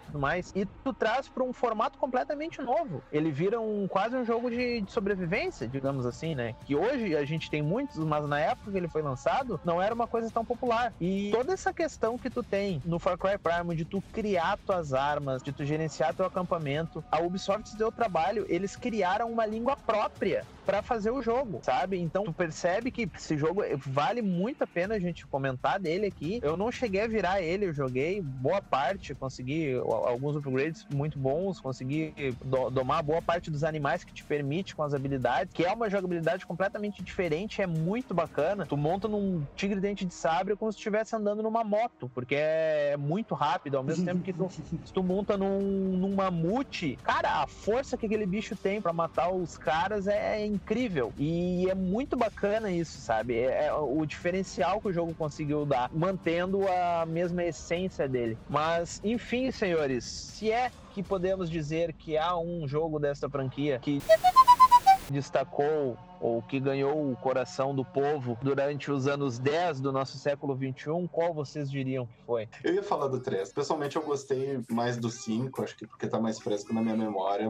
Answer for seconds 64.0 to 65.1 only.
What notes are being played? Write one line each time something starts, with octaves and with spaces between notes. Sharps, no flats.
E5
F#5
C6
B5
C6
B5
G5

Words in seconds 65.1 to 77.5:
destacou ou que ganhou o coração do povo durante os anos 10 do nosso século 21, qual vocês diriam que foi? Eu ia falar do 3. Pessoalmente, eu gostei mais do 5, acho que porque tá mais fresco na minha memória,